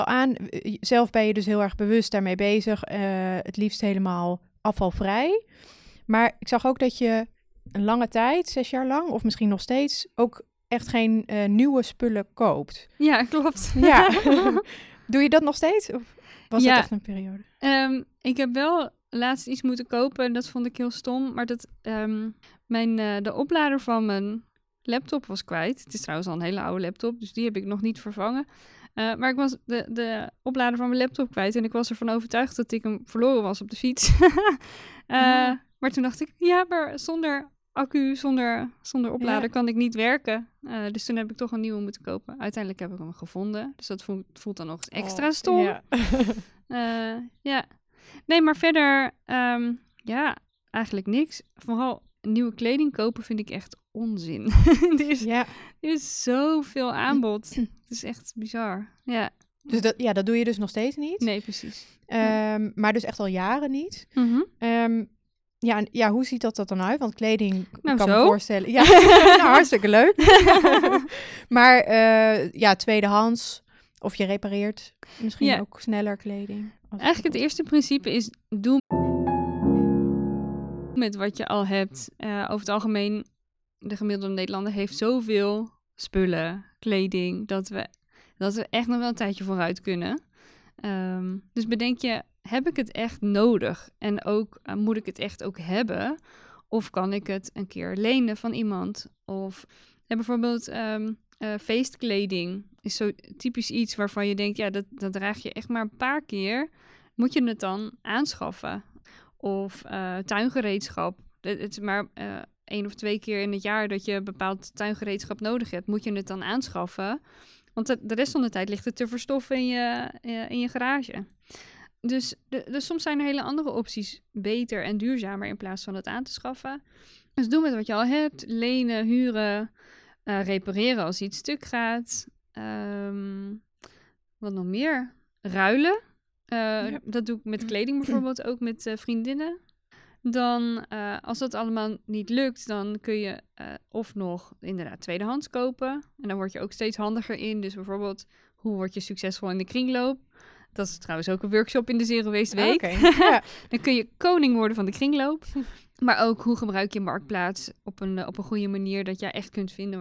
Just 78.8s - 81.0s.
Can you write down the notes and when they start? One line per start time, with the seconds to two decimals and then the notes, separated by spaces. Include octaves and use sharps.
78.91 E2 C3 F3 A5
79.27 G#5
79.62 C#2 C#3 F3 A#3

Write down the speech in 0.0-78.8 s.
aan. Zelf ben je dus heel erg bewust daarmee bezig. Uh, het liefst helemaal afvalvrij. Maar ik zag ook dat je een lange tijd, zes jaar lang, of misschien nog steeds, ook echt geen uh, nieuwe spullen koopt. Ja, klopt. Ja. Doe je dat nog steeds? Of was ja. dat echt een periode? Um, ik heb wel laatst iets moeten kopen en dat vond ik heel stom. Maar dat um, mijn, uh, de oplader van mijn laptop was kwijt. Het is trouwens al een hele oude laptop, dus die heb ik nog niet vervangen. Uh, maar ik was de, de oplader van mijn laptop kwijt en ik was ervan overtuigd dat ik hem verloren was op de fiets. uh, oh. Maar toen dacht ik, ja, maar zonder accu, zonder, zonder oplader ja. kan ik niet werken. Uh, dus toen heb ik toch een nieuwe moeten kopen. Uiteindelijk heb ik hem gevonden. Dus dat voelt, voelt dan nog eens extra oh, stom. Ja. uh, ja. Nee, maar verder, um, ja, eigenlijk niks. Vooral nieuwe kleding kopen vind ik echt onzin. er, is, ja. er is zoveel aanbod. Het is echt bizar. Ja. Dus dat, ja, dat doe je dus nog steeds niet? Nee, precies. Um, maar dus echt al jaren niet. Mm -hmm. um, ja, ja, hoe ziet dat, dat dan uit? Want kleding nou, kan zo. me voorstellen. Ja, nou, hartstikke leuk. maar uh, ja, tweedehands of je repareert misschien ja. ook sneller kleding. Eigenlijk het eerste principe is doe